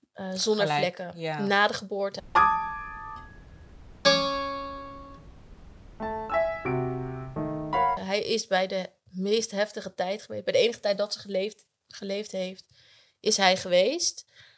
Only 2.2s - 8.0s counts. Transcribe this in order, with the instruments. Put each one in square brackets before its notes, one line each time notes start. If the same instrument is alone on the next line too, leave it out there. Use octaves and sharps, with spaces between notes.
[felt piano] A5 D6 D#6 G#6
[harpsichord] C#4 C#5 D6
[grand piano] A3 A5
E5 G#5 E6
C3 F#4 D7
D#3 A3
A#4 C#5 F5 F#5 B5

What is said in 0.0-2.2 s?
eh, zonder Gelijk, vlekken. ja. Na de geboorte.